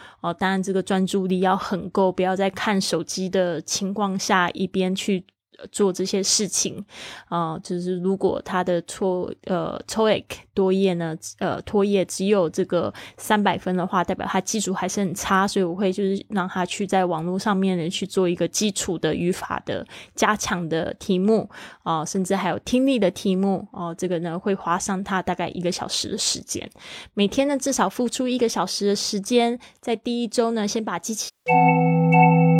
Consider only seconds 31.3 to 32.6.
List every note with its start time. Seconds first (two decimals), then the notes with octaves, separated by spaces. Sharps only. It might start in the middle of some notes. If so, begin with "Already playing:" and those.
31.48 E3 C4 F#5 A5
32.12 F#5 A5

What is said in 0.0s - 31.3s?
哦。当然这个专注力要很够，不要在看手机的情况下一边去。做这些事情，啊，就是如果他的错呃 to 多页呢，呃，托业只有这个三百分的话，代表他基础还是很差，所以我会就是让他去在网络上面呢去做一个基础的语法的加强的题目啊，甚至还有听力的题目哦，这个呢会花上他大概一个小时的时间，每天呢至少付出一个小时的时间，在第一周呢先把基